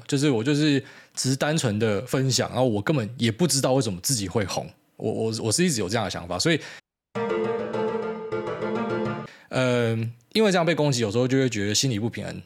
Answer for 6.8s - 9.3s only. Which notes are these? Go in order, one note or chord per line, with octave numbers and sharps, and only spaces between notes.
G3 A#3
F3 A3
G3 A#3
E3 G3
F3 A3
G3 A#3
F3 A3
F3 A3
E3 G3
F3 A3
G3 A#3
F3 A3
D3 F3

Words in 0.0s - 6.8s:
就是我就是只是单纯的分享，然后我根本也不知道为什么自己会红。我我我是一直有这样的想法，所以